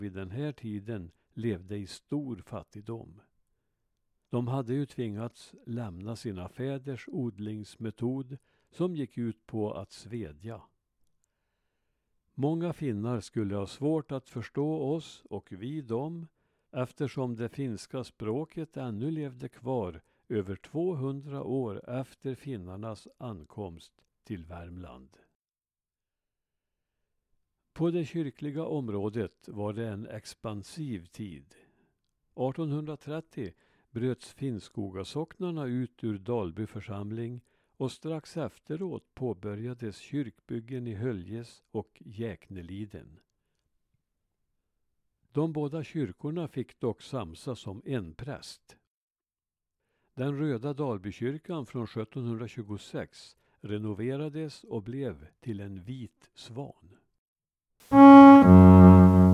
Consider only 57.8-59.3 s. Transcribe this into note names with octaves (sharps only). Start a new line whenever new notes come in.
C#4
F#2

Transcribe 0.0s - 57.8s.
vid den här tiden levde i stor fattigdom. De hade ju tvingats lämna sina fäders odlingsmetod som gick ut på att svedja. Många finnar skulle ha svårt att förstå oss och vi dem eftersom det finska språket ännu levde kvar över 200 år efter finnarnas ankomst till Värmland. På det kyrkliga området var det en expansiv tid. 1830 bröts Finnskogasocknarna ut ur Dalby församling och strax efteråt påbörjades kyrkbyggen i Höljes och Jäkneliden. De båda kyrkorna fick dock samsas om en präst. Den röda Dalbykyrkan från 1726 renoverades och blev till en vit svan.